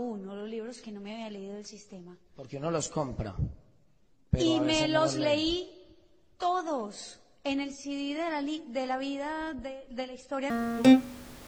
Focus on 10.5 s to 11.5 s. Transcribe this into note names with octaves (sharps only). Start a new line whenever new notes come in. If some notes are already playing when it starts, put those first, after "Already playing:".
Already playing: A#3
C4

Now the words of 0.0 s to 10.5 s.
uno los libros que no me había leído del sistema. Porque uno los compra. Pero Y me no los leí todos en el CD de la, li- de la vida, de, de la historia